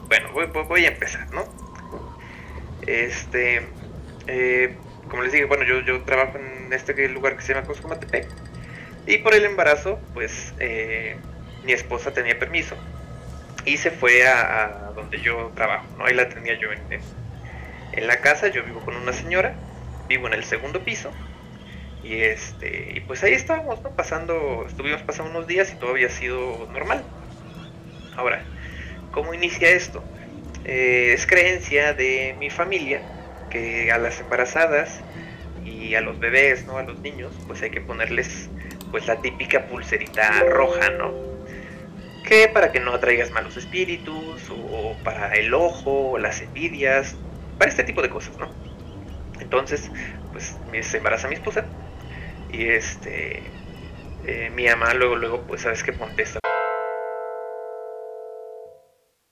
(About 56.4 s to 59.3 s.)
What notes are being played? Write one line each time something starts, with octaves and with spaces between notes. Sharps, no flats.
A4 B4 C5 E5 F5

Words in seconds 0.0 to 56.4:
bueno, voy, a empezar, ¿no? Este, eh, como les dije, bueno, yo, yo trabajo en este lugar que se llama Coscomatepec y por el embarazo, pues eh, mi esposa tenía permiso y se fue a, donde yo trabajo, ¿no? Ahí la tenía yo en, en, la casa, yo vivo con una señora, vivo en el segundo piso y este y pues ahí estábamos, ¿no? Pasando, estuvimos pasando unos días y todo había sido normal. Ahora, ¿cómo inicia esto? Eh, es creencia de mi familia que a las embarazadas y a los bebés, ¿no? A los niños, pues hay que ponerles pues la típica pulserita roja, ¿no? Que para que no atraigas malos espíritus, o, para el ojo, o las envidias, para este tipo de cosas, ¿no? Entonces, pues se embaraza mi esposa y este eh, mi mamá luego luego pues sabes que ponte esta